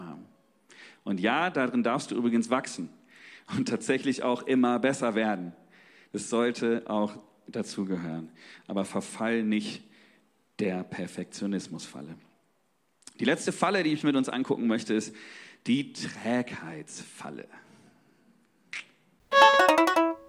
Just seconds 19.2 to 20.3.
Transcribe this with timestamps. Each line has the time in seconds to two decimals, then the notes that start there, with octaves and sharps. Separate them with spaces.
19.33 C#5
19.42 A4
19.59 F#4
19.68 D#4
19.78 E4
19.87 F#4
19.96 E4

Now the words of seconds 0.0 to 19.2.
haben. Und ja, darin darfst du übrigens wachsen und tatsächlich auch immer besser werden. Das sollte auch dazugehören. Aber verfall nicht der Perfektionismusfalle. Die letzte Falle, die ich mit uns angucken möchte, ist die Trägheitsfalle.